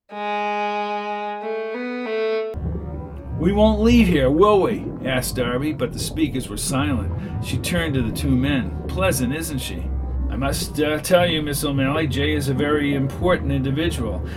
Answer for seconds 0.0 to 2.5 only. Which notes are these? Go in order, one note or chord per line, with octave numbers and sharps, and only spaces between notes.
G#3
A3
B3
A3